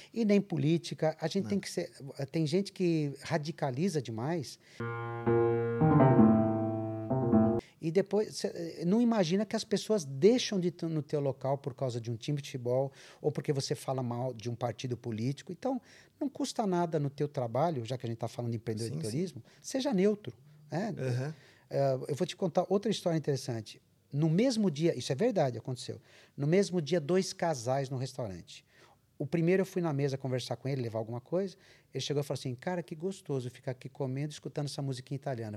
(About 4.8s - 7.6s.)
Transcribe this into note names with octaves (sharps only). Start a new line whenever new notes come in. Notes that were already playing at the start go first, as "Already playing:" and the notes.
Already playing: A#2
A#2
D#3
D3
C3
A#2
A2
C3
A#2
A2
A#2